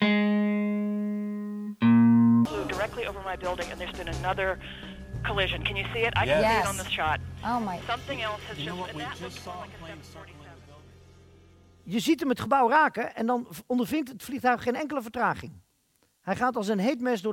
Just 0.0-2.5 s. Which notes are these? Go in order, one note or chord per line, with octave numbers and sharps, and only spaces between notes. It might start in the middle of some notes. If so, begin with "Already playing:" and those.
G#3
A#2